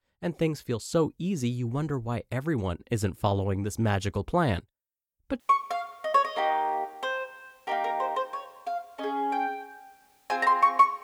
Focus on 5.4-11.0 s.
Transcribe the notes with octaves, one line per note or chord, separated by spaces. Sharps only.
C#6
F5
D#5
C#5
D#5
A#3 D#4 G4
C5
A#3 D#4 G4 A#4
A#4
C5
C5
C#5
F5
C#4 D#5
G#4
G5
C4 F4 G#4 G#5
A#5
C6
C#6
C#6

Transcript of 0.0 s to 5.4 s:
and things feel so easy you wonder why everyone isn't following this magical plan. But